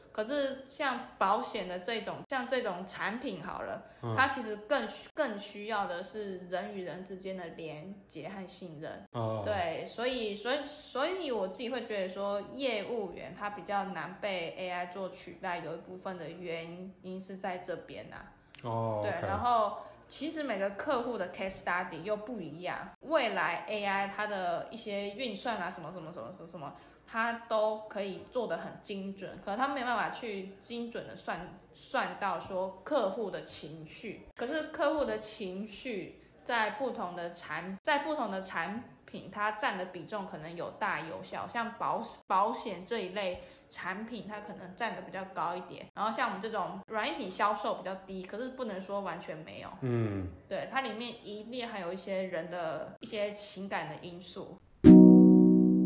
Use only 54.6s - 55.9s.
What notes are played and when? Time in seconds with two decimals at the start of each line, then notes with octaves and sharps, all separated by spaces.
54.84 F#3 B3 D#4 F#4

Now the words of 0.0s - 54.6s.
可是像保险的这种，像这种产品好了，它其实更更需要的是人与人之间的连接和信任。哦，对，所以所以所以我自己会觉得说，业务员他比较难被 AI 做取代，有一部分的原因是在这边呐。哦，对，然后其实每个客户的 case study 又不一样，未来 AI 它的一些运算啊，什么什么什么什么什么。他都可以做得很精准，可能他没有办法去精准的算算到说客户的情绪，可是客户的情绪在不同的产在不同的产品，它占的比重可能有大有小，像保保险这一类。产品它可能占的比较高一点，然后像我们这种软体销售比较低，可是不能说完全没有。嗯，对，它里面一定还有一些人的一些情感的因素。